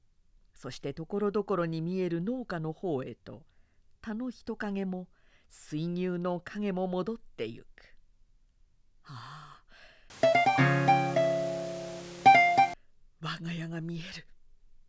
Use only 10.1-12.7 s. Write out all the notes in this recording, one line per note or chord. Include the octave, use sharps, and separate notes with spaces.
E5
F5
G5
C#3 F3 C#4
G5
E5
G5
F5
G5